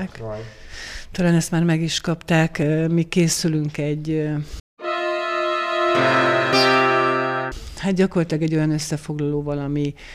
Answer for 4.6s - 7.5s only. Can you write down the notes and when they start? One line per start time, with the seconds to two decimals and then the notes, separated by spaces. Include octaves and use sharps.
4.80 F4 D#5 E5
5.95 A2 C3
6.52 C3 G4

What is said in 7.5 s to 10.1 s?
Hát gyakorlatilag egy olyan összefoglaló valami,